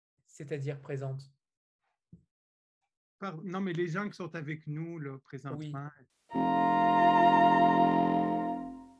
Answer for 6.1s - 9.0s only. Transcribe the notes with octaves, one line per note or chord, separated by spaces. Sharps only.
F1 F4 A#5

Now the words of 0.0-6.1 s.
C'est-à-dire présente? non, mais les gens qui sont avec nous là, présentement,